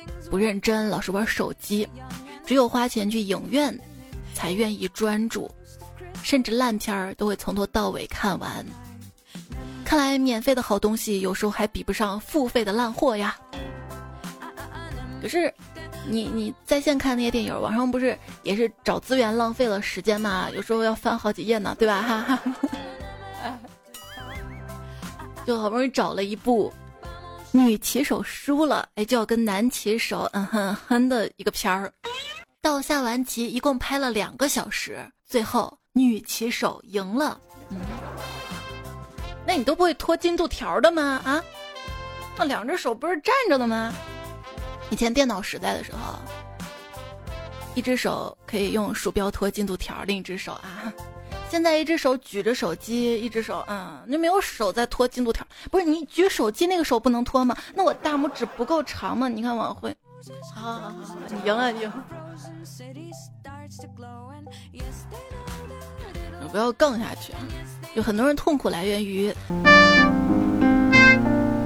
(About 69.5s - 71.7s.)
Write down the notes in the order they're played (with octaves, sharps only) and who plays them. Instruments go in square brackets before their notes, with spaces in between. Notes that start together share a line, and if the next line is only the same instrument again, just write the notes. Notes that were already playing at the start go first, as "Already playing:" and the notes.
Already playing: [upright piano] F3
[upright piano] G2 [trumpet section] D5
[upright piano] C4
G#2
C4
[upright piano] A#2 [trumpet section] C5
[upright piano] D4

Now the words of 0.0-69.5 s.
不认真，老是玩手机，只有花钱去影院，才愿意专注，甚至烂片儿都会从头到尾看完。看来免费的好东西有时候还比不上付费的烂货呀。可是，你你在线看那些电影，网上不是也是找资源浪费了时间嘛？有时候要翻好几页呢，对吧？哈哈，就好不容易找了一部。女骑手输了，哎，就要跟男骑手嗯哼哼的一个片儿，到下完棋一共拍了两个小时，最后女骑手赢了。嗯，那你都不会拖进度条的吗？啊，那两只手不是站着的吗？以前电脑时代的时候，一只手可以用鼠标拖进度条，另一只手啊。现在一只手举着手机，一只手嗯，你没有手在拖进度条，不是你举手机那个手不能拖吗？那我大拇指不够长吗？你看往回，好好好好，你赢了，你赢了。你。不要杠下去啊，有很多人痛苦来源于